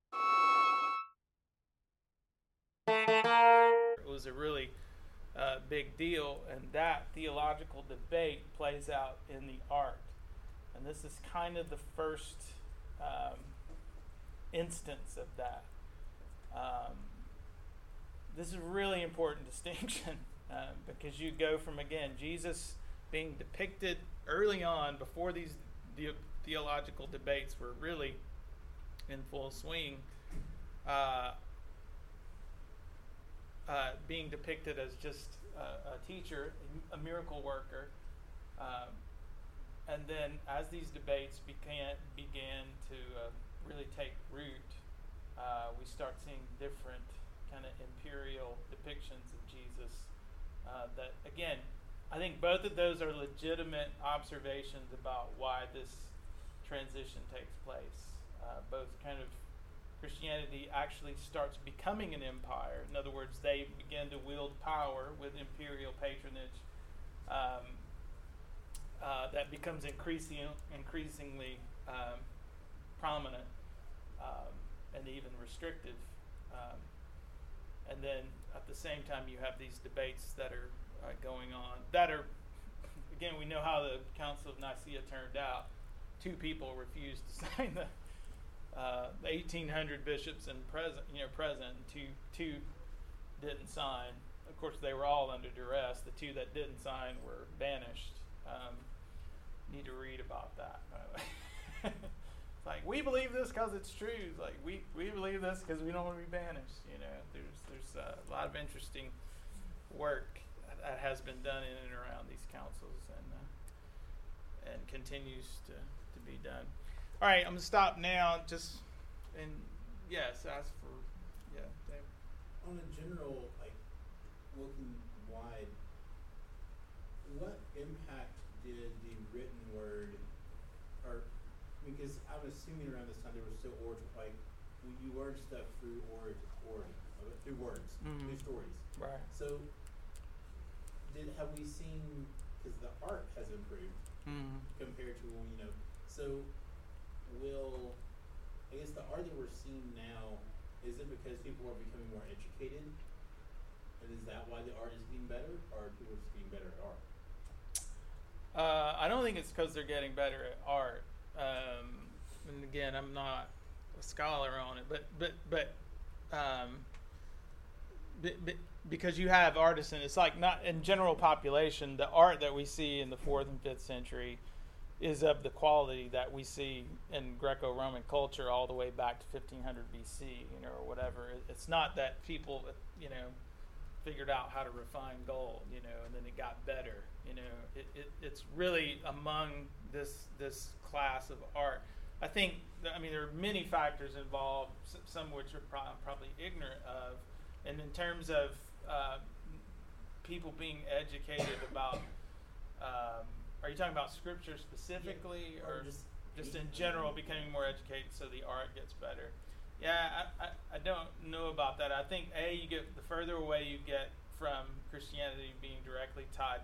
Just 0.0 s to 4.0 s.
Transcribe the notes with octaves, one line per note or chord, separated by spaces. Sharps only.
C#6 E6
A3
A3
A#3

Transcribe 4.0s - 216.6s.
It was a really uh, big deal, and that theological debate plays out in the art. And this is kind of the first um, instance of that. Um, this is a really important distinction. Uh, because you go from again Jesus being depicted early on before these the- theological debates were really in full swing, uh, uh, being depicted as just a, a teacher, a miracle worker, um, and then as these debates began began to uh, really take root, uh, we start seeing different kind of imperial depictions of Jesus uh, that again, I think both of those are legitimate observations about why this transition takes place. Uh, both kind of Christianity actually starts becoming an empire. In other words, they begin to wield power with imperial patronage. Um, uh, that becomes increasing, increasingly um, prominent um, and even restrictive. Um, and then at the same time you have these debates that are uh, going on that are again we know how the council of nicaea turned out. Two people refused to sign the uh, the 1800 bishops and present you know present two two didn't sign. Of course they were all under duress. The two that didn't sign were banished um, need to read about that It's like we believe this because it's true. It's like we, we believe this because we don't want to be banished. You know, there's there's a lot of interesting work that has been done in and around these councils and uh, and continues to, to be done. All right, I'm gonna stop now. Just and yes, ask for yeah. On a general, like, looking wide, what impact did the written word, or, because I'm assuming around this time there was still oral, like, you learned stuff through or, or, uh, through words, through Mhm. stories. Right. So, did, have we seen, because the art has improved Mm-hmm. compared to, you know, so will, I guess the art that we're seeing now, is it because people are becoming more educated? And is that why the art is being better, or people are people just being better at art? Uh, I don't think it's because they're getting better at art. Um, and again, I'm not a scholar on it, but but but um, be, be, because you have artisan, it's like not in general population. The art that we see in the fourth and fifth century is of the quality that we see in Greco-Roman culture all the way back to 1500 BC, you know, or whatever. It's not that people, you know, figured out how to refine gold, you know, and then it got better, you know. It, it, it's really among this this class of art. I think, I mean, there are many factors involved, some which are pro- probably ignorant of, and in terms of uh, people being educated about. Um, are you talking about scripture specifically, Yeah, or, or just just in general becoming more educated so the art gets better? Yeah, I, I, I don't know about that. I think a you get the further away you get from Christianity being directly tied